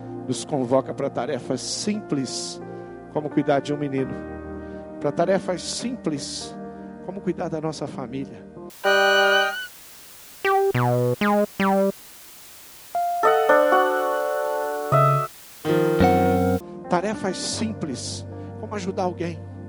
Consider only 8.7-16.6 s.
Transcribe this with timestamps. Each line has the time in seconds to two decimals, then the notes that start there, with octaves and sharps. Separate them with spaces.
8.85 G3 D#5 G5 F#6
10.45 G4
10.74 B2
11.21 G#3
11.60 G3
12.95 F5
13.23 A4 D#5 F#5
13.49 D4 C5
13.72 F#4 F#5
14.92 C#3 D#5 E5
15.65 D#3 F3 A#4
16.00 F#2 C4 F#5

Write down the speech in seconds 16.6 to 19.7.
tarefas simples, como ajudar alguém,